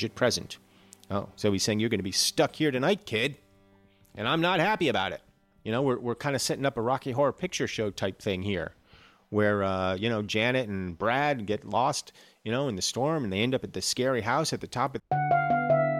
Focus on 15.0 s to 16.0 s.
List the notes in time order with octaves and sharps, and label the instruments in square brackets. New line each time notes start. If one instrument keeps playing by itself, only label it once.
[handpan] D3 F#5
D3 F5
B3 F5
D3 E5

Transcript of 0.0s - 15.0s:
at present. Oh, so he's saying you're going to be stuck here tonight, kid, and I'm not happy about it. You know, we're, we're kind of setting up a Rocky Horror Picture Show type thing here, where, uh, you know, Janet and Brad get lost, you know, in the storm, and they end up at the scary house at the top of